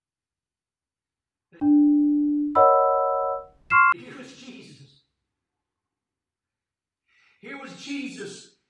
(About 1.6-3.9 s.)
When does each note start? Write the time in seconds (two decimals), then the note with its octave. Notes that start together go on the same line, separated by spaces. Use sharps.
1.61 D4
2.55 A#4 C#5 D#5 F#5 B5 E6
3.70 C6 C#6 F6 C7 E7